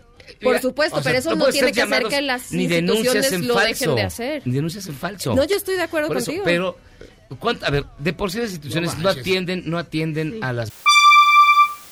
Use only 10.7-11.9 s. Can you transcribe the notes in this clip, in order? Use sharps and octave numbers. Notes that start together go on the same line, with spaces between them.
D6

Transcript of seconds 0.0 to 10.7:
Por Mira, supuesto, o sea, pero eso no tiene que hacer que las ni denuncias instituciones en lo falso, dejen de hacer. Ni denuncias en falso. No, yo estoy de acuerdo Por eso, contigo. pero, ¿cuánto- a ver, de por sí las instituciones No no, atienden, no atienden a las